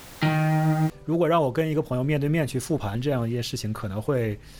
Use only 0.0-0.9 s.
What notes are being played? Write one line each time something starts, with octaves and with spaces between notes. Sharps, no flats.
D#3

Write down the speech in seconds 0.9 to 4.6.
如果让我跟一个朋友面对面去复盘这样一件事情，可能会